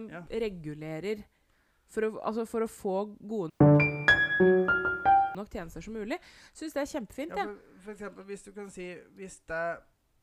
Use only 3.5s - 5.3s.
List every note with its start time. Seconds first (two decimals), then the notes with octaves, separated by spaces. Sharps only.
3.60 D3
3.80 D7
4.08 G#6
4.40 F#3
4.68 F6
4.85 F6
5.06 G5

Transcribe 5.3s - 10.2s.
nok tjenester som mulig. Syns det er kjempefint. ja, for, for eksempel, hvis du kan si Hvis det